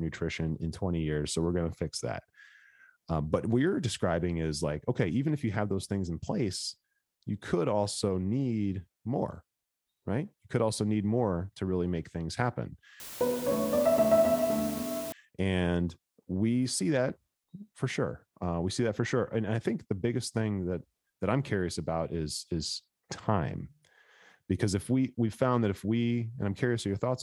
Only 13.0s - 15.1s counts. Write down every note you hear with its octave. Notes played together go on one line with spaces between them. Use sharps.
E2 B4
D3 A3 C#5
E2 D5
E5
D3 A3 E5
E5
E2 E5
D3 A3
E2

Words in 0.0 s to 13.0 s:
nutrition in 20 years. So we're going to fix that. Uh, but what you're describing is like, okay, even if you have those things in place, you could also need more right? Could also need more to really make things happen.